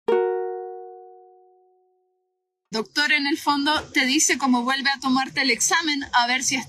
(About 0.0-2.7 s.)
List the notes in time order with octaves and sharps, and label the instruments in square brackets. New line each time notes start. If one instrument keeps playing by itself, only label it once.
[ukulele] F#4 A#4